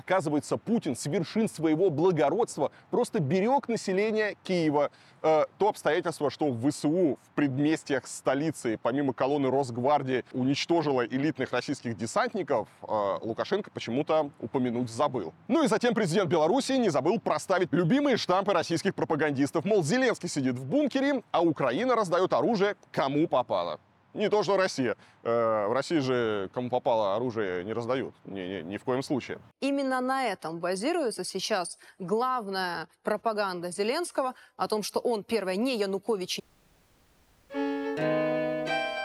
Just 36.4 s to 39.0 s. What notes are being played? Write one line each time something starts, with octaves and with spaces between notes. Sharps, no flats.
C#4 A4
D#3 G#3 B3
C5 D#5 E5 G5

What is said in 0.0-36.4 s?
Оказывается, Путин с вершин своего благородства просто берег население Киева. Э, то обстоятельство, что в ВСУ в предместьях столицы, помимо колонны Росгвардии, уничтожило элитных российских десантников, э, Лукашенко почему-то упомянуть забыл. Ну и затем президент Беларуси не забыл проставить любимые штампы российских пропагандистов. Мол, Зеленский сидит в бункере, а Украина раздает оружие кому попало. Не то, что Россия. Э, в России же кому попало оружие не раздают. Ни, ни, ни в коем случае. Именно на этом базируется сейчас главная пропаганда Зеленского о том, что он, первое, не Янукович